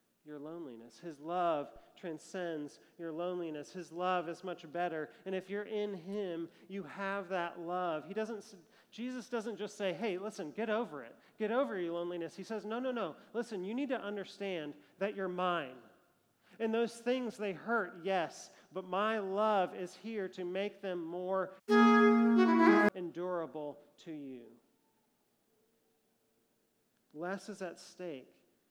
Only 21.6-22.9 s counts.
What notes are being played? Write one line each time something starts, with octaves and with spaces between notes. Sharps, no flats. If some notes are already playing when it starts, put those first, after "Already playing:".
A#3 G#4
F#4
E4
E4
G#3 G#4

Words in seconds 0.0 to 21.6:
your loneliness. His love transcends your loneliness. His love is much better. And if you're in him, you have that love. He doesn't Jesus doesn't just say, "Hey, listen, get over it. Get over your loneliness." He says, "No, no, no. Listen, you need to understand that you're mine. And those things they hurt, yes, but my love is here to make them more